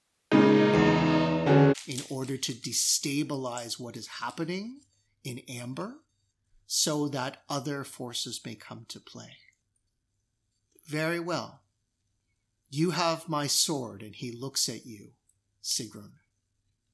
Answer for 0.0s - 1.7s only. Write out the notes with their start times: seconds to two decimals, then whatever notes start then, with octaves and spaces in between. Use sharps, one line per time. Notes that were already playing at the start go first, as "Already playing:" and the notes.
0.31 A#2 C#3 G#3 D#4
0.74 E2
1.46 D3 C#4 F#4 G#4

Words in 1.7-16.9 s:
in order to destabilize what is happening in Amber so that other forces may come to play. Very well. You have my sword, and he looks at you, Sigrun.